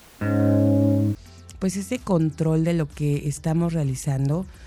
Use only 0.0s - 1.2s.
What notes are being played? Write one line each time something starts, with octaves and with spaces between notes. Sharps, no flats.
G#2 C#4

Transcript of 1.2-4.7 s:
pues ese control de lo que estamos realizando